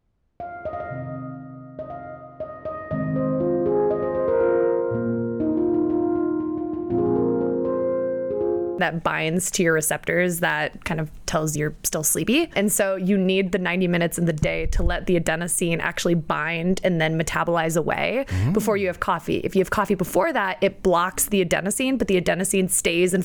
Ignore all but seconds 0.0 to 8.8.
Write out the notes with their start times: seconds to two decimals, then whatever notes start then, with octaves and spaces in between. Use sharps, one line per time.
0.40 F5
0.65 D#5
0.73 F5
0.80 D#5
0.90 C3 D#3 C4
1.79 D#5
1.90 F5
2.40 D#5
2.65 D#5
2.90 C3 D#3 G#3 C4 D#5
3.16 C5
3.40 F4
3.66 G#4
3.90 D#5
4.02 C5
4.15 C5
4.28 A#4
4.40 F4
4.91 A#2 A#3
5.40 D#4
5.57 F4
5.74 D#4
5.90 F4
6.15 D#4
6.40 F4
6.57 F4
6.73 F4
6.90 A#2 F3 G#3 C4 F4
6.98 G#4
7.06 F4
7.16 A#4
7.41 C5
7.65 C5
8.31 G#4
8.41 F4